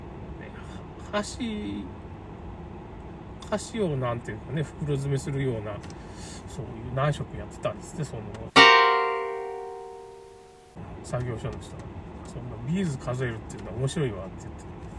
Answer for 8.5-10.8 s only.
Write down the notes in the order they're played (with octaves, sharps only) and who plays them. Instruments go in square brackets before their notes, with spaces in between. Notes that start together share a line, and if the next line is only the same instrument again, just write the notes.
[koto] F#4 G4 A#4 C5 F5 F#5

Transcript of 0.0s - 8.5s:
箸、箸をなんていうかね、袋詰めするような、そういう内職やってたんですね、その